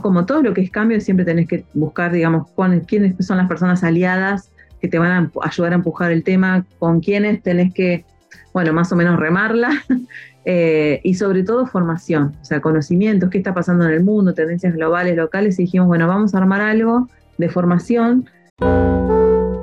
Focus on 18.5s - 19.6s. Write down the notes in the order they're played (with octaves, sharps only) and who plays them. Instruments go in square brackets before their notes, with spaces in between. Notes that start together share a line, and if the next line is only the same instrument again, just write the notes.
[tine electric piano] B1 F#3 B4 [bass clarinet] F2
[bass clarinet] A4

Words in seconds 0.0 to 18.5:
Como todo lo que es cambio, siempre tenés que buscar, digamos, quiénes son las personas aliadas que te van a ayudar a empujar el tema, con quiénes tenés que, bueno, más o menos remarla, eh, y sobre todo formación, o sea, conocimientos, qué está pasando en el mundo, tendencias globales, locales, y dijimos, bueno, vamos a armar algo de formación,